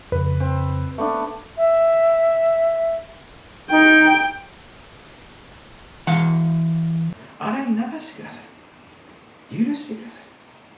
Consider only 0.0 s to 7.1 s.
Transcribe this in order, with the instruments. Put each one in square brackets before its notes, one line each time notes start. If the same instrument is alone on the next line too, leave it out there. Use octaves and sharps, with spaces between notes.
[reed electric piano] F2 C#3 [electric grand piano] B4
[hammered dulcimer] C4
A3 B3 D4
[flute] E5
[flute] D#4 [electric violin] G5
[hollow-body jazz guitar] E3 F5 F#5